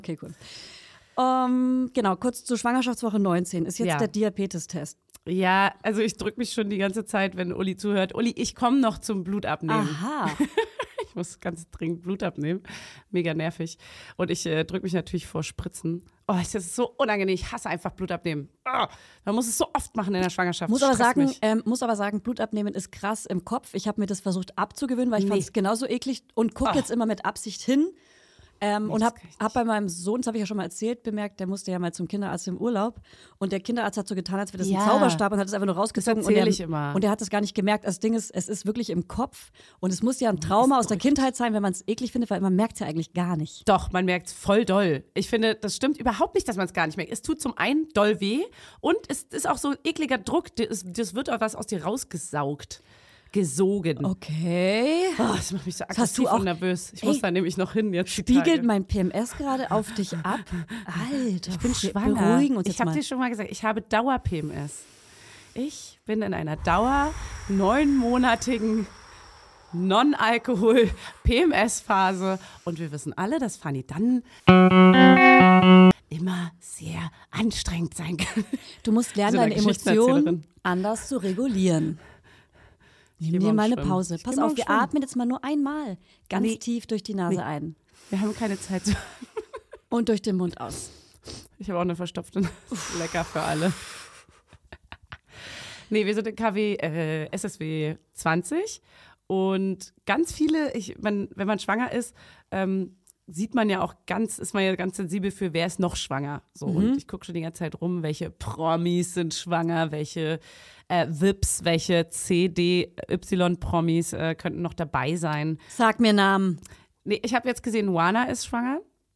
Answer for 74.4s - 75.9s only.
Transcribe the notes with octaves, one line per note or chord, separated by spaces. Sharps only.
F#3
F#3
C4
F#4
F#3
F#3